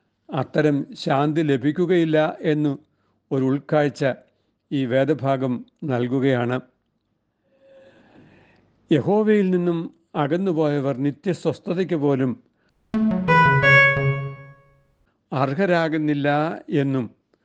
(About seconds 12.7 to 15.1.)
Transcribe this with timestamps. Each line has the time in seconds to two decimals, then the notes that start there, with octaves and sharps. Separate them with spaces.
12.94 A3
13.11 F#3
13.28 E3 B4
13.45 C#3
13.62 C#3 C#5
13.96 C#3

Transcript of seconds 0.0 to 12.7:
അത്തരം ശാന്തി ലഭിക്കുകയില്ല എന്ന് ഒരു ഉൾക്കാഴ്ച ഈ വേദഭാഗം നൽകുകയാണ്. യഹോവയിൽ നിന്നും അകന്നുപോയവർ നിത്യസ്വസ്ഥതയ്ക്ക് പോലും